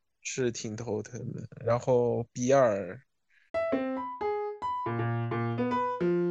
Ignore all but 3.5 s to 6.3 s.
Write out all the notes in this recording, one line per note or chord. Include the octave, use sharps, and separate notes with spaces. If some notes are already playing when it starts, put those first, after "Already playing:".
E5
C4
B5
G#4
B5
A#2
A#2
A#2
B3
B4
F3